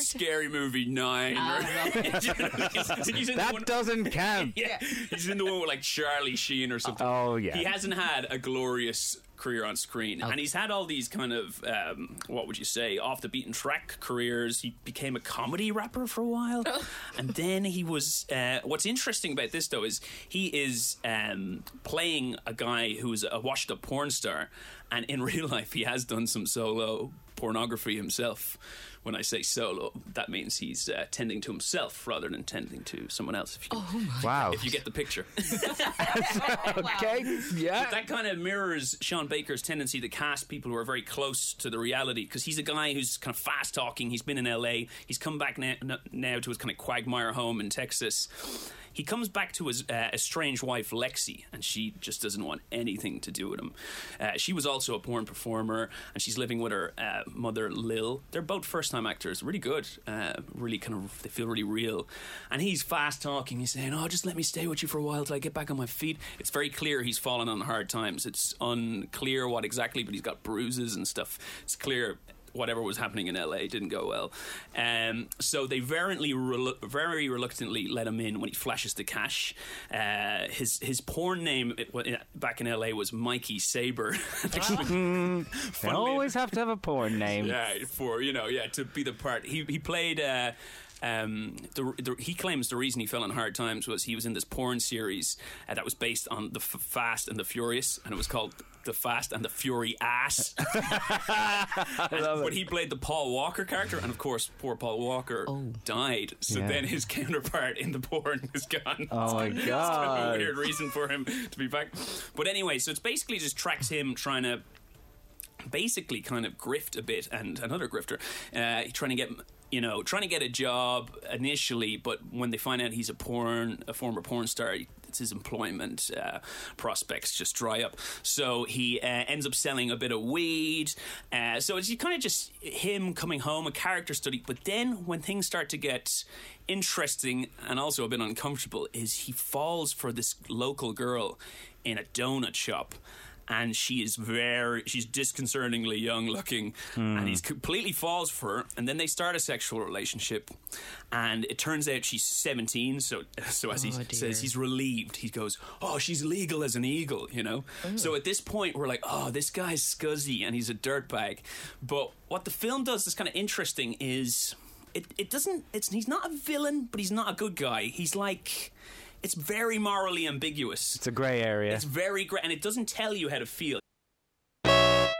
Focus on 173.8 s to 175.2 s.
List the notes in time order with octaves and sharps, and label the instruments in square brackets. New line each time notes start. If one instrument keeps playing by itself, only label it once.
[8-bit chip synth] B1 C#5 [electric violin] E5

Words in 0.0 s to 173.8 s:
Scary Movie Nine. or- he's, he's That one- doesn't count. yeah, he's in the one with like Charlie Sheen or something. Oh, yeah. He hasn't had a glorious career on screen, and he's had all these kind of um, what would you say off the beaten track careers. He became a comedy rapper for a while, and then he was. Uh, what's interesting about this though is he is um, playing a guy who's a washed up porn star, and in real life he has done some solo pornography himself. When I say solo, that means he's uh, tending to himself rather than tending to someone else. If you, Wow. if you get the picture. okay. Yeah. that kind of mirrors Sean Baker's tendency to cast people who are very close to the reality because he's a guy who's kind of fast talking. He's been in LA. He's come back now, now to his kind of quagmire home in Texas. He comes back to his uh, estranged wife Lexi, and she just doesn't want anything to do with him. Uh, she was also a porn performer, and she's living with her uh, mother Lil. They're both first-time actors, really good, uh, really kind of they feel really real. And he's fast talking. He's saying, "Oh, just let me stay with you for a while till I get back on my feet." It's very clear he's fallen on hard times. It's unclear what exactly, but he's got bruises and stuff. It's clear whatever was happening in LA didn't go well. Um, so they very, relu- very reluctantly let him in when he flashes the cash. Uh, his his porn name it, back in LA was Mikey Saber. You always have to have a porn name. yeah, for you know, yeah, to be the part. He he played. Uh, um, the, the, he claims the reason he fell on hard times was he was in this porn series uh, that was based on the F- Fast and the Furious, and it was called The Fast and the Fury Ass. And- but he played the Paul Walker character, and of course, poor Paul Walker died. So Yeah. then his counterpart in the porn is gone. Oh my It's kind of a God. weird reason for him to be back. But anyway, so it's basically just tracks him trying to basically kind of grift a bit and another grifter uh, trying to get you know trying to get a job initially but when they find out he's a porn a former porn star it's his employment uh, prospects just dry up. So he uh, ends up selling a bit of weed. Uh, so it's kind of just him coming home a character study. But then when things start to get interesting and also a bit uncomfortable is he falls for this local girl in a donut shop and she is very she's disconcertingly young looking. And hmm. he's completely falls for her. And then they start a sexual relationship. And it turns out she's 17 so so as he Oh, dear. says he's relieved. He goes oh she's legal as an eagle you know? So at this point we're like oh this guy's scuzzy and he's a dirtbag. But what the film does that's kind of interesting is it, it doesn't it's he's not a villain but he's not a good guy. He's like it's very morally ambiguous It's a grey area. it's very grey, and it doesn't tell you how to feel.